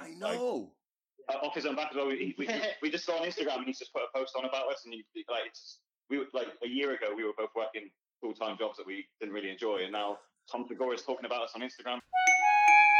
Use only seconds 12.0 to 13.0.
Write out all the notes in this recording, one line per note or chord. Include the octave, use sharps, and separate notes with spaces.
F#5
C#7
G#5
D7